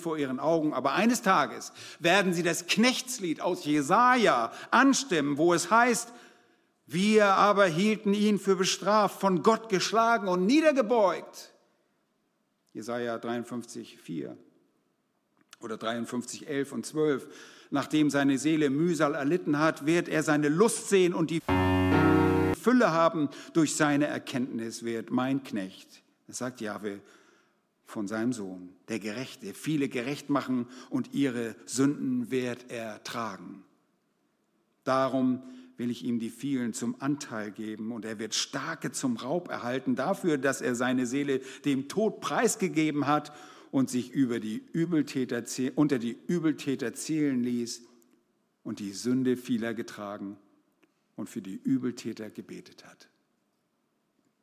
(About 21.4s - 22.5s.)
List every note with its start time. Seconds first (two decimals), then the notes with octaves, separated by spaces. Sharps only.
21.49 F#2
21.92 D#3 F#3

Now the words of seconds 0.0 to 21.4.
vor ihren Augen. Aber eines Tages werden sie das Knechtslied aus Jesaja anstimmen, wo es heißt, wir aber hielten ihn für bestraft, von Gott geschlagen und niedergebeugt. Jesaja 53, 4 oder 53, 11 und 12. Nachdem seine Seele Mühsal erlitten hat, wird er seine Lust sehen und die